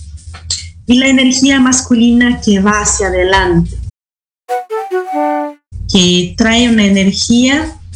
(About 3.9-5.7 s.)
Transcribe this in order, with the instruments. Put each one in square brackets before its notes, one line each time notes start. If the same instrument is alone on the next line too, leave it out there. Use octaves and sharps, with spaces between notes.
[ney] B4 [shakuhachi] F#5
[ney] A4
[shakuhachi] G5
[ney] F#4
[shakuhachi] F#5
[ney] D4